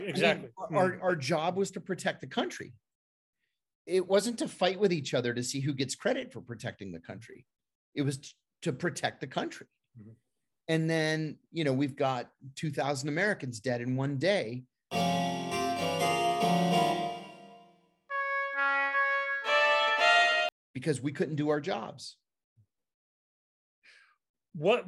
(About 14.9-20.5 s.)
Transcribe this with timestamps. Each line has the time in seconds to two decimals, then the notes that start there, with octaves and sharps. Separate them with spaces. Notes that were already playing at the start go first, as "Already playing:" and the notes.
14.92 C3 F3 G3 A3 C#4
15.52 C4 F4 G4
15.76 E3 C#4 D4
15.99 C#3 A#3 F4 G#4 C6 D#6
16.40 D3 F3 F#3 A3 C#4
16.71 D#3 G3 C#4 E4 F4
18.11 C#5
18.56 C#4
18.94 C#5
19.45 A4 D5 E5
19.99 D#5 F5